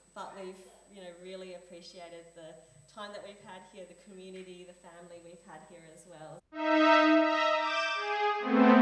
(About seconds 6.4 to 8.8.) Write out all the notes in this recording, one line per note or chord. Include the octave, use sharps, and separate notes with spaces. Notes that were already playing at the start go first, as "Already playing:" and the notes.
D#4 E5
D#5 E5 A#5
D6 G6 E7
G#4
A3 B3 C4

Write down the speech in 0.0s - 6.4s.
but we've you know really appreciated the time that we've had here, the community, the family we've had here as well.